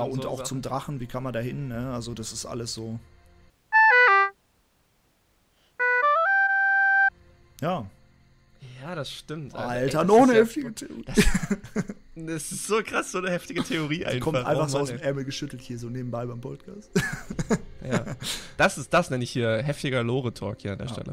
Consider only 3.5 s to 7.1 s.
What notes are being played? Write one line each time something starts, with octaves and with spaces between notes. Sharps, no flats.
A5
B4
G4
B4
D5
E5
G5
G5